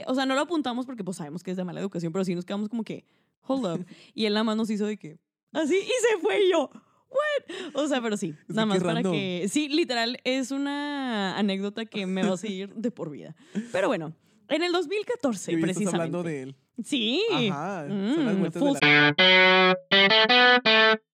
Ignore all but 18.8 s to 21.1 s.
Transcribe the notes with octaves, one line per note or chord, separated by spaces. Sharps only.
D3
F#3
G3
A3
B3
A3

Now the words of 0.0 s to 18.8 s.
O sea, no lo apuntamos porque pues sabemos que es de mala educación, pero sí nos quedamos como que, hold up. Y él nada más nos hizo de que, así, y se fue y yo, what? O sea, pero sí, Es nada más para que, sí, literal, es una anécdota que me va a seguir de por vida. Pero bueno, en el 2014, y hoy estás precisamente. hablando de él. Sí. Ajá, Mm, full vida.